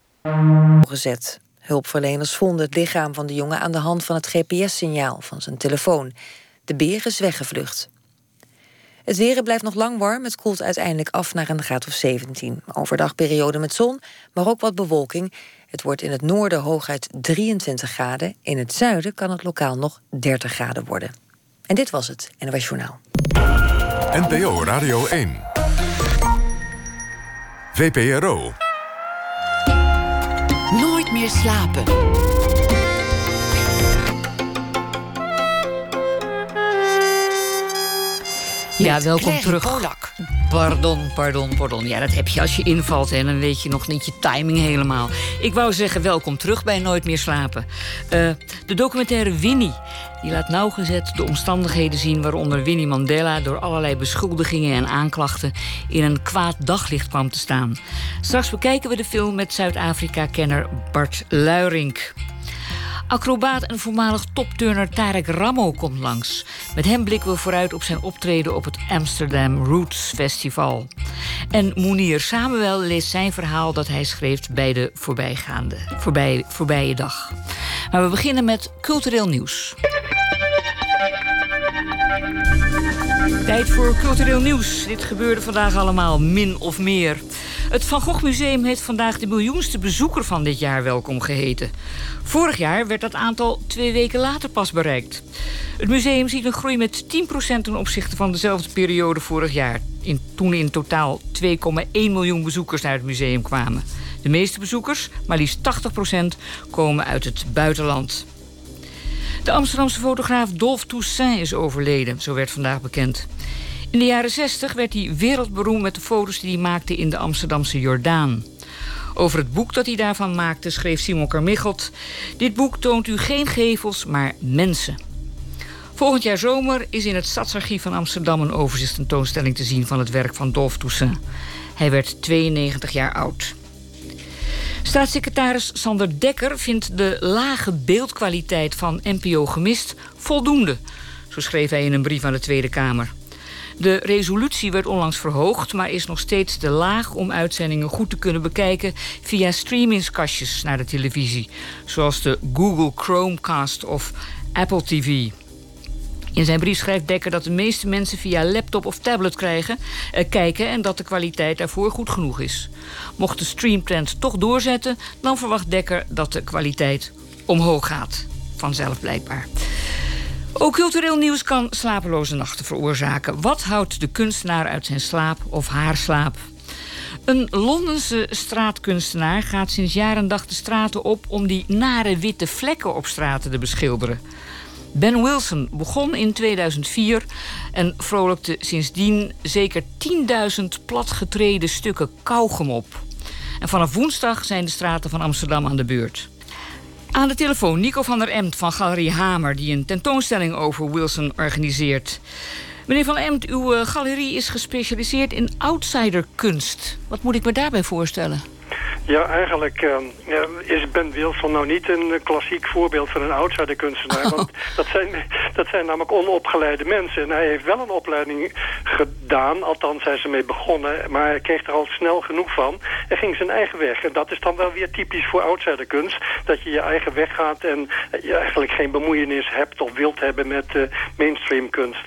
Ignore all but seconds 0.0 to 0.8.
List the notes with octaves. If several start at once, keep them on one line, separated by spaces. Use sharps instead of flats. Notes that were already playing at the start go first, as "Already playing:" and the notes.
D#3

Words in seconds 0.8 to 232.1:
gezet. Hulpverleners vonden het lichaam van de jongen aan de hand van het GPS-signaal van zijn telefoon. De beer is weggevlucht. Het weer blijft nog lang warm. Het koelt uiteindelijk af naar een graad of 17. Overdag periode met zon, maar ook wat bewolking. Het wordt in het noorden hooguit 23 graden. In het zuiden kan het lokaal nog 30 graden worden. En dit was het NOS Journaal. NPO Radio 1. VPRO. Nooit meer slapen. Ja, welkom terug. Polak. Pardon, pardon, pardon. Ja, dat heb je als je invalt en dan weet je nog niet je timing helemaal. Ik wou zeggen, welkom terug bij Nooit meer slapen. Eh, de documentaire Winnie, die laat nauwgezet de omstandigheden zien... waaronder Winnie Mandela door allerlei beschuldigingen en aanklachten... in een kwaad daglicht kwam te staan. Straks bekijken we de film met Zuid-Afrika-kenner Bart Luirink. Acrobaat en voormalig topturner Tarek Ramo komt langs. Met hem blikken we vooruit op zijn optreden op het Amsterdam Roots Festival. En Mounir Samuel leest zijn verhaal dat hij schreef bij de voorbijgaande, voorbij, voorbije dag. Maar we beginnen met cultureel nieuws. Tijd voor cultureel nieuws. Dit gebeurde vandaag allemaal, min of meer. Het Van Gogh Museum heeft vandaag de miljoenste bezoeker van dit jaar welkom geheten. Vorig jaar werd dat aantal twee weken later pas bereikt. Het museum ziet een groei met 10% ten opzichte van dezelfde periode vorig jaar. In, toen in totaal 2,1 miljoen bezoekers naar het museum kwamen. De meeste bezoekers, maar liefst 80%, komen uit het buitenland. De Amsterdamse fotograaf Dolf Toussaint is overleden, zo werd vandaag bekend. In de jaren 60 werd hij wereldberoemd met de foto's die hij maakte in de Amsterdamse Jordaan. Over het boek dat hij daarvan maakte schreef Simon Carmichelt... Dit boek toont u geen gevels, maar mensen. Volgend jaar zomer is in het Stadsarchief van Amsterdam... een overzichtstentoonstelling te zien van het werk van Dolf Toussaint. Hij werd 92 jaar oud. Staatssecretaris Sander Dekker vindt de lage beeldkwaliteit van NPO Gemist voldoende. Zo schreef hij in een brief aan de Tweede Kamer. De resolutie werd onlangs verhoogd, maar is nog steeds te laag om uitzendingen goed te kunnen bekijken via streamingskastjes naar de televisie, zoals de Google Chromecast of Apple TV. In zijn brief schrijft Dekker dat de meeste mensen via laptop of tablet eh, kijken en dat de kwaliteit daarvoor goed genoeg is. Mocht de streamtrend toch doorzetten, dan verwacht Dekker dat de kwaliteit omhoog gaat. Vanzelf blijkbaar. Ook cultureel nieuws kan slapeloze nachten veroorzaken. Wat houdt de kunstenaar uit zijn slaap of haar slaap? Een Londense straatkunstenaar gaat sinds jaar en dag de straten op om die nare witte vlekken op straten te beschilderen. Ben Wilson begon in 2004 en vrolijkte sindsdien zeker 10.000 platgetreden stukken kauwgom op. En vanaf woensdag zijn de straten van Amsterdam aan de beurt. Aan de telefoon Nico van der Emt van Galerie Hamer, die een tentoonstelling over Wilson organiseert. Meneer van Emt, uw eh, galerie is gespecialiseerd in outsiderkunst. Wat moet ik me daarbij voorstellen? Ja, eigenlijk eh, ja, is Ben Wilson nou niet een klassiek voorbeeld van een outsider-kunstenaar. Want dat zijn, dat zijn namelijk onopgeleide mensen. En hij heeft wel een opleiding gedaan, althans hij is ermee begonnen. Maar hij kreeg er al snel genoeg van en ging zijn eigen weg. En dat is dan wel weer typisch voor outsider-kunst. Dat je je eigen weg gaat en je eigenlijk geen bemoeienis hebt of wilt hebben met eh, mainstream kunst.